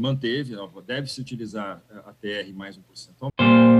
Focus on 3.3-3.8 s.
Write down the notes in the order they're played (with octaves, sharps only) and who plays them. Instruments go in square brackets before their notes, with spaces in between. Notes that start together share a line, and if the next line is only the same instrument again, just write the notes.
[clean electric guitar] A#2 G3 A#3 C5